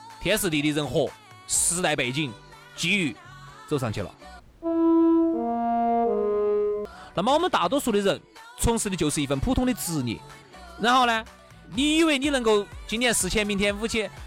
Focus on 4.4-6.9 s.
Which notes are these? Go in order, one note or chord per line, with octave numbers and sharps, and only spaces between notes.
E4
A#3
G#3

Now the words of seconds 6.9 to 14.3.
那么我们大多数的人从事的就是一份普通的职业。然后呢，你以为你能够今年四千，明天五千，